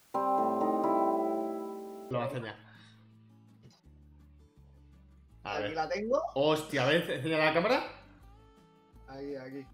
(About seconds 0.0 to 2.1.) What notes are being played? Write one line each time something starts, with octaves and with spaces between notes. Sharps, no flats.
G3 C4
A2
A2 D#4
G3 E4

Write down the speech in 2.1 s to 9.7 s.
lo voy a enseñar. A Aquí ver. la tengo. Hostia, a ver, enseña la cámara. Aquí, aquí.